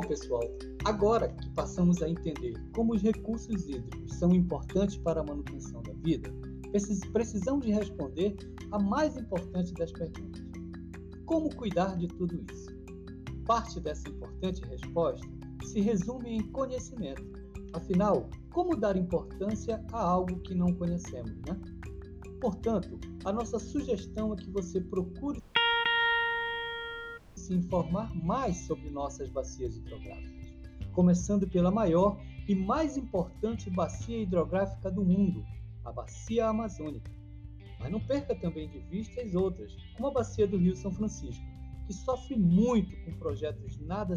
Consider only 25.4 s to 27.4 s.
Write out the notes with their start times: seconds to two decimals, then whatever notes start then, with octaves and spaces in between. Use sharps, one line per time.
25.56 A#4
25.86 A#4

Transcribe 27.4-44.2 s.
se informar mais sobre nossas bacias hidrográficas, começando pela maior e mais importante bacia hidrográfica do mundo, a Bacia Amazônica. Mas não perca também de vista as outras, como a bacia do Rio São Francisco, que sofre muito com projetos nada